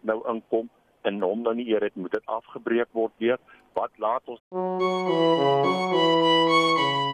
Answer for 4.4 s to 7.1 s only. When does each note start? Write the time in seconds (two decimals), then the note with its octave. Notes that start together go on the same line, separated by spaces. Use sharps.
4.53 F#3
4.81 F#3 C#6
5.09 E3 B5
5.37 C#3
5.65 F#3 C#6
5.94 E3 B5
6.22 B5
6.50 C#6
6.79 C#3 B5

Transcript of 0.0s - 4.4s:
nou inkom en hom nou nie eer het, moet dit afgebreek word weer. Wat laat ons